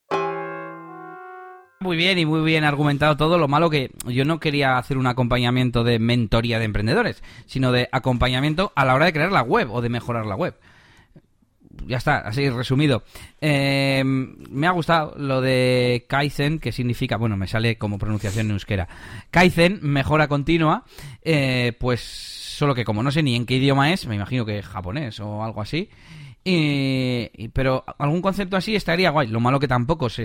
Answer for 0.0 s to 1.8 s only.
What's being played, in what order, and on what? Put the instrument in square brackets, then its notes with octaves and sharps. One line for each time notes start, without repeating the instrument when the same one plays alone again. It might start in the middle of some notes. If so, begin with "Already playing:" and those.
[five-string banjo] E3 G#5 [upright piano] G4 [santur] C5 F5 [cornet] C#5
[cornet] F#4